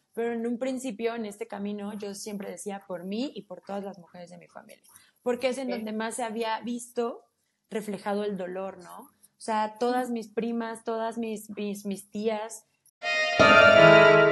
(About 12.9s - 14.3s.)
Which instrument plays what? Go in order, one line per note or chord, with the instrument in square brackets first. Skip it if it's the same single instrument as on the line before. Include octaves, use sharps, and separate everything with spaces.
[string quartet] D#5 F5
[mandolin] A3 [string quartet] D5 [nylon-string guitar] D#5 [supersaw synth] F6
[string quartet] D#3 G#3 E4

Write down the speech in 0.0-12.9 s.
Pero en un principio, en este camino, yo siempre decía por mí y por todas las mujeres de mi familia. Porque es en donde más se había visto reflejado el dolor, ¿no? O sea, todas mis primas, todas mis, mis, mis tías